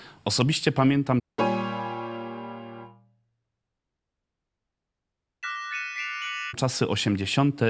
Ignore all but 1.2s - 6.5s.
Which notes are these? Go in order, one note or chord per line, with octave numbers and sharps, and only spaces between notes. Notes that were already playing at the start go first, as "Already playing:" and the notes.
A#2 G3 C#5 G#5
D6 F6 F#6 A#6 B6 E7
A6 C#7 D#7 E7
B6 C7 D7 E7 F7
F#6 C#7 D7 F#7